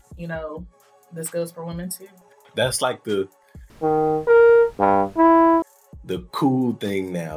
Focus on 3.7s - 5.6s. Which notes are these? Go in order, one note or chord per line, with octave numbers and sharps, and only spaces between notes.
D#3
A#4
G2
E4